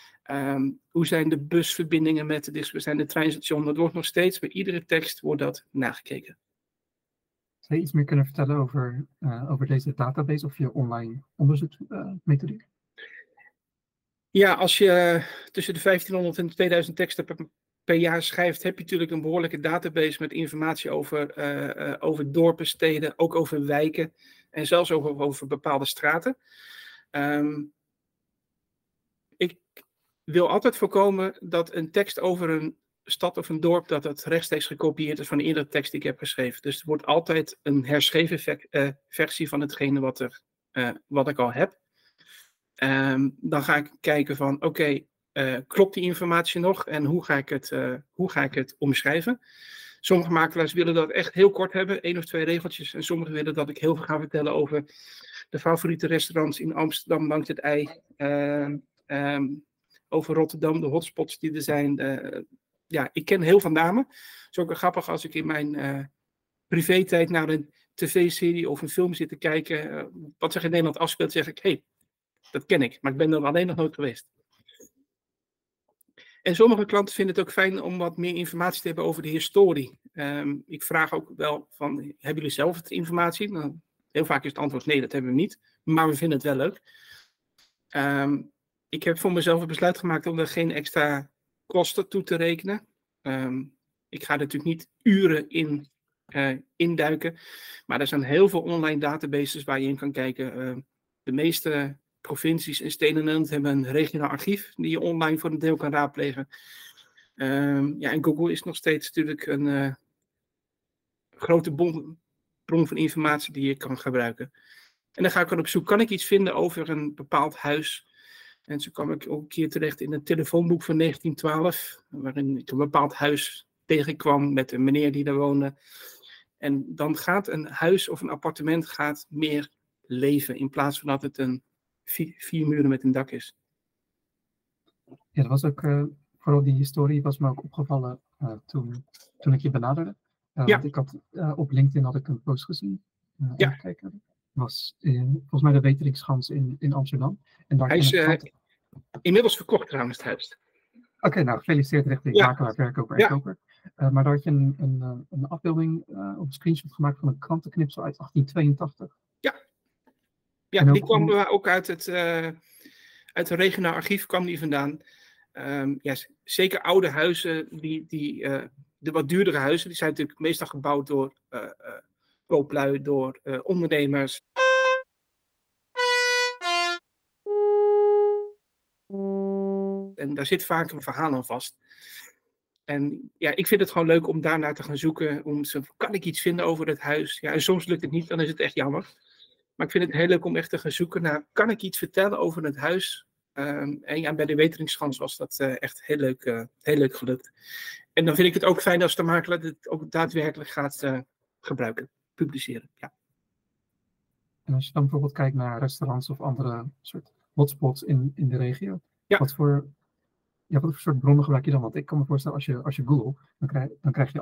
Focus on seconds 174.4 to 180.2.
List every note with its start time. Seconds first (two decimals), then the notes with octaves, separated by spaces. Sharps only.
174.57 C5
175.98 B4
176.62 F4
177.47 G#4
179.11 G3